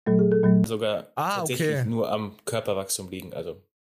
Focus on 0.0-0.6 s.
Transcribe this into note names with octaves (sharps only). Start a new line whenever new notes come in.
A#2 F#3 A3 A4
G#4
A4
A#2 F#3 A3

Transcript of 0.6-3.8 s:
sogar Ah, tatsächlich okay. nur am Körperwachstum liegen. Also